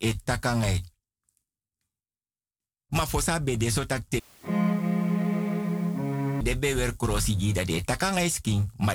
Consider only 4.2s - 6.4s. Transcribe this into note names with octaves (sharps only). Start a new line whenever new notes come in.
F3 G#3
F3 G#3
C#3